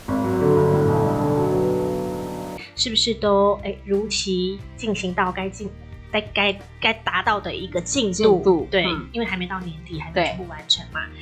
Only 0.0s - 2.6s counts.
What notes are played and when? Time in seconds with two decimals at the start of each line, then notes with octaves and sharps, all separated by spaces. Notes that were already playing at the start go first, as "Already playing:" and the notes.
0.08 G#1
0.24 F#3
0.41 D3
0.56 G1
0.73 A2
0.89 B1
1.05 G2
1.21 D3
1.37 F#3
1.52 B3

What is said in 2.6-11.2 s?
是不是都哎如期进行到该进该该该达到的一个进度？进度对、嗯，因为还没到年底，还没全部完成嘛。